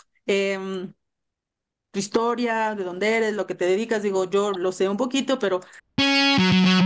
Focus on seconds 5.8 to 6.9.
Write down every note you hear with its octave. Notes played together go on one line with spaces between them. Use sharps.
C#4
F#3
F#3
F#3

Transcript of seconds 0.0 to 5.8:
em, historia, de dónde eres, lo que te dedicas. Digo, yo lo sé un poquito, pero